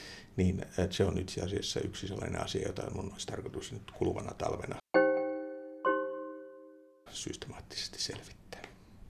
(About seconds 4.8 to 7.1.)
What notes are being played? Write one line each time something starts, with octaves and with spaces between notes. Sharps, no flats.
D#4 G4 C5 G5
G5
D#4 G4 C5 C6